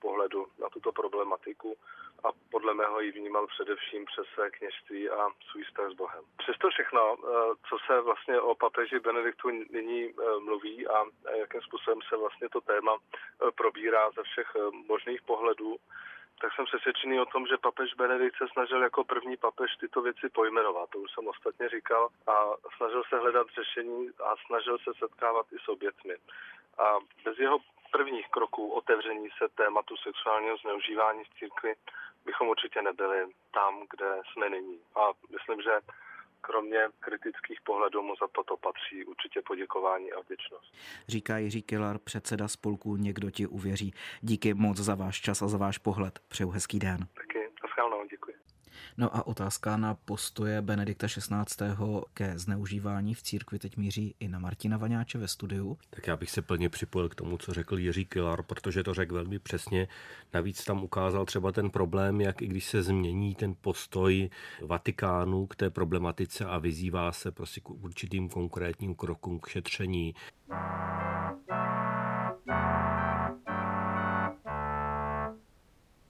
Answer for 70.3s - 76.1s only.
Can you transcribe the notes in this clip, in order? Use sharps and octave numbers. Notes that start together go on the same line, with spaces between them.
F#2 E3 G3
C5
B2 F#3 A3 E5
E2 C3 F#3 A3 F#5
G5
G2 F#3 A3 G5
F#5
D2 D3 A3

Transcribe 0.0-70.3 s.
pohledu na tuto problematiku a podle mého ji vnímal především přes své kněžství a svůj vztah s Bohem. Přesto všechno, eh, co se vlastně o papeži Benediktu nyní eh, mluví a jakým způsobem se vlastně to téma eh, probírá ze všech možných pohledů, tak jsem přesvědčený o tom, že papež Benedikt se snažil jako první papež tyto věci pojmenovat. To už jsem ostatně říkal a snažil se hledat řešení a snažil se setkávat i s obětmi. A bez jeho prvních kroků otevření se tématu sexuálního zneužívání v církvi bychom určitě nebyli tam, kde jsme nyní. A myslím, že kromě kritických pohledů mu za toto patří určitě poděkování a vděčnost. Říká Jiří Kilar, předseda spolku Někdo ti uvěří. Díky moc za váš čas a za váš pohled. Přeju hezký den. Taky, naschledanou, děkuji. No a otázka na postoje Benedikta XVI. ke zneužívání v církvi teď míří i na Martina Vaňáče ve studiu. Tak já bych se plně připojil k tomu, co řekl Jiří Kilar, protože to řekl velmi přesně. Navíc tam ukázal třeba ten problém, jak i když se změní ten postoj Vatikánu k té problematice a vyzývá se prostě k určitým konkrétním krokům k šetření,